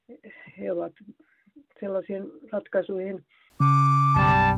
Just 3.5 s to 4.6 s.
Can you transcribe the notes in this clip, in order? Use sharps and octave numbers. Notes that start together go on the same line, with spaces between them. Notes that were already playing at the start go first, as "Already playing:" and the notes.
C#3 D6
B1 F#2 G3 A5